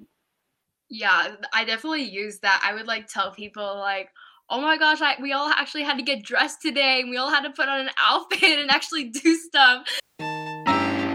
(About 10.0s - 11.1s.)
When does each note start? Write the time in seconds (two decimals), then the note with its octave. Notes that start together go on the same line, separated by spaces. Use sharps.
10.19 D#3 A5
10.67 G2 C#4 E4 G4 A#5 E6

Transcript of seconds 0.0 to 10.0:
Yeah, I definitely use that. I would like tell people like, oh my gosh, I, we all actually had to get dressed today and we all had to put on an outfit and actually do stuff.